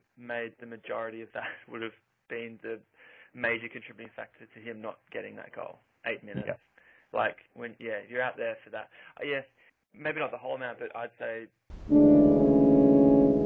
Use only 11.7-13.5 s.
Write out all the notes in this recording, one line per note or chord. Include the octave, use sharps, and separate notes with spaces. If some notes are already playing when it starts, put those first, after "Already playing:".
D2 C#3 E3 G#3 D4
C#4